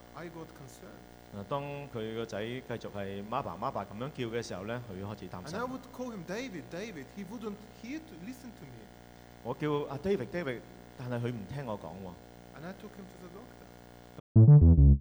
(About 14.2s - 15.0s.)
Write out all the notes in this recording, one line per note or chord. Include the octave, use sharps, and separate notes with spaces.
A2
D3
E2
C#2